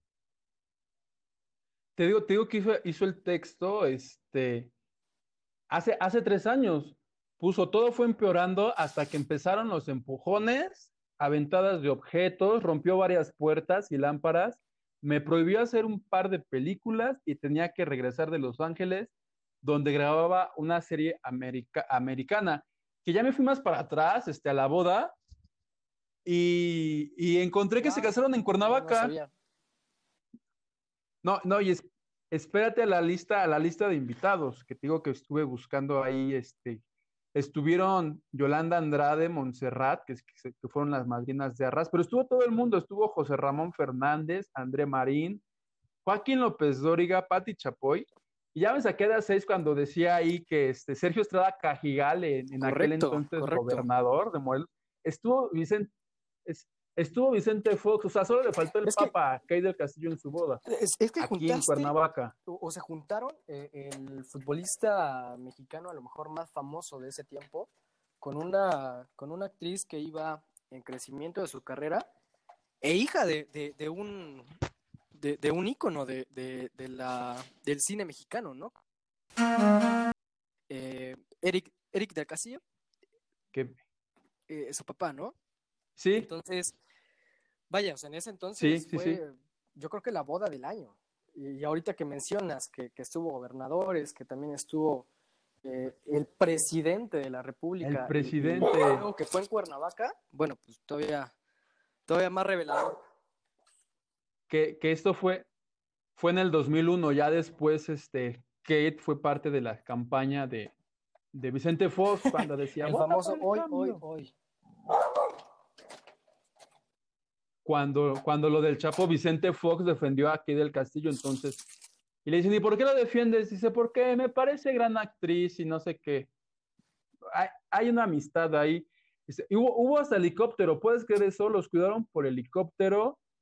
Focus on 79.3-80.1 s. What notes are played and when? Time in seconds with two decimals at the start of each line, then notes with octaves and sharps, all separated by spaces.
79.37 A#3
79.58 G#3
79.80 A#3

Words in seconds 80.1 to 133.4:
Eh, Eric, Eric del Castillo. Que... Eh, su papá, ¿no? Sí. Entonces, Vaya, o sea, en ese entonces fue, yo creo que la boda del año. Y, ahorita que mencionas que, estuvo gobernadores, que también estuvo eh, el presidente de la República. El presidente. que fue en Cuernavaca, bueno, pues todavía, todavía más revelador. Que, que esto fue, fue en el 2001, ya después este, Kate fue parte de la campaña de, de Vicente Fox cuando decía... el famoso hoy, hoy, hoy. Cuando, cuando lo del Chapo Vicente Fox defendió a Kay del Castillo, entonces, y le dicen, ¿y por qué lo defiendes? Dice, porque me parece gran actriz y no sé qué. Hay, una amistad ahí. hubo, hubo hasta helicóptero, ¿puedes creer eso? Los cuidaron por helicóptero.